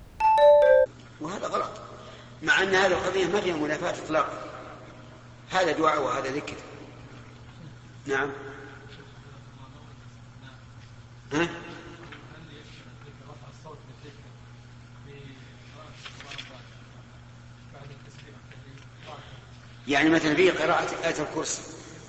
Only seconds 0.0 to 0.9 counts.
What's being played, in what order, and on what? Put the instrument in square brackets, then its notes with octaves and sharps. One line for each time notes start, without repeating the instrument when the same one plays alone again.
[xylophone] A5
D5
C5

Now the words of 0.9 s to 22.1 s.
وهذا غلط. مع أن هذه القضية ما فيها منافاة إطلاقا. هذا دعاء وهذا ذكر. نعم. ها؟ يعني مثلا في قراءة آية الكرسي